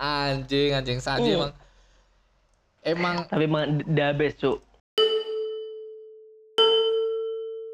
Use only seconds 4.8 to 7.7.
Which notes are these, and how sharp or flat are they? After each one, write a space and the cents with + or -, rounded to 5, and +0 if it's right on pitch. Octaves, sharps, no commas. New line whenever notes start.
A4 -15
A4 +30